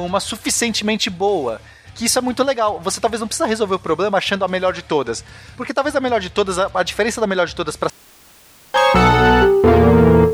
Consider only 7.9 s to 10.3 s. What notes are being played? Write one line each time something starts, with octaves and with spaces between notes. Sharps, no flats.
C5 C#5 G#5 A#5 C#6 D#6
B1 A4 F#5
G4
E2 A#2 A#3 A4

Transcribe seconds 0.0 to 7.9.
uma suficientemente boa. Que isso é muito legal. Você talvez não precisa resolver o problema achando a melhor de todas. Porque talvez a melhor de todas, a, a diferença da melhor de todas para a